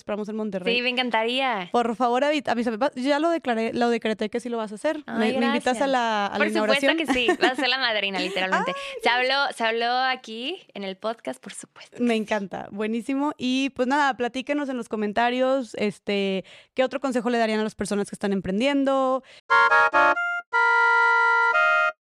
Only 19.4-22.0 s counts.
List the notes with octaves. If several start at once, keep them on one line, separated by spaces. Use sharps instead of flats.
A#4 C#5 C6
A#4 C#5 D#5 G#5
D4 F4 C#5 D#5
F5
A#4 B5
D#5 F5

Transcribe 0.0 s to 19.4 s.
esperamos en Monterrey. Sí, me encantaría. Por favor, avísame. Ya lo declaré, lo decreté que sí lo vas a hacer. me, invitas a la, a Por supuesto que sí. Vas a ser la madrina, literalmente. se, habló, se habló aquí en el podcast, por supuesto. Me encanta. Buenísimo. Y pues nada, platíquenos en los comentarios este, qué otro consejo le darían a las personas que están emprendiendo.